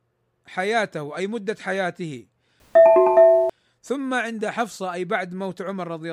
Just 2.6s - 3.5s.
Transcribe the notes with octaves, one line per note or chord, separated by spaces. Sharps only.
E5
A5
F#4
A5
E5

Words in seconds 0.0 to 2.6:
حياته أي مدة حياته.